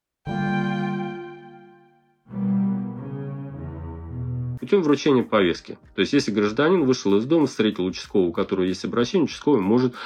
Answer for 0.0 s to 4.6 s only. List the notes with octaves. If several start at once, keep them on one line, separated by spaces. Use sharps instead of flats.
D3 G3 A#3 F4 G5
B2 E3 F#3 G3 A#3 B3
C#3
E2
B2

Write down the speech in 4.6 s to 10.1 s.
Путем вручения повестки. То есть, если гражданин вышел из дома, встретил участкового, у которого есть обращение, участковый может